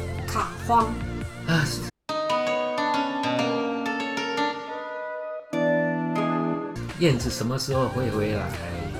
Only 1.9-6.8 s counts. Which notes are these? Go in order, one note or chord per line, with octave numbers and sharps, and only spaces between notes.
D#4
B3
C#5
D4
C#4
B2
A#3
A4
C#5
A#4
D4
B4 D#5
E3 B3 D4 E4 D5
G#3 G#4